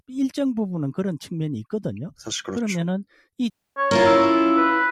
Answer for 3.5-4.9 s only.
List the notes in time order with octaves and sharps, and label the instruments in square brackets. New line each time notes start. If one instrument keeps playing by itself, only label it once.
[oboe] C#5
[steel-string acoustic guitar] C#4 E4 F4 [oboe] A#4
[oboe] E6
B4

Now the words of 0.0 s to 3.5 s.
일정 부분은 그런 측면이 있거든요. 사실 그렇죠. 그러면은 이